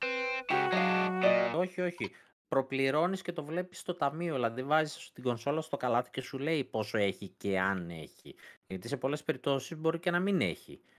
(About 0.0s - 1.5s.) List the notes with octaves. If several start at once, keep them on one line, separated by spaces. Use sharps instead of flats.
C4 B4
C#2 C#3 F#4 G4
F#3 G#3 D4 D#5 F5
A#2 D5 D#5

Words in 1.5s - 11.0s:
Όχι, όχι. Προπληρώνεις και το βλέπεις στο ταμείο. Δηλαδή βάζεις την κονσόλα στο καλάθι και σου λέει πόσο έχει και αν έχει. Γιατί σε πολλές περιπτώσεις μπορεί και να μην έχει.